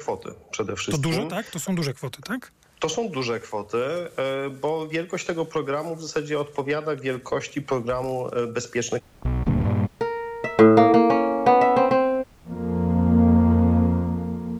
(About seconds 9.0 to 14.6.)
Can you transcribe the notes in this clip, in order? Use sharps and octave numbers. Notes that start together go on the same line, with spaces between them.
B1
D#1 D2 G2 A#2
G2 A#2 G3
A#4
E5
A2
A#3
A#3
C#4
B3
E5
C4
C4
F2 A#3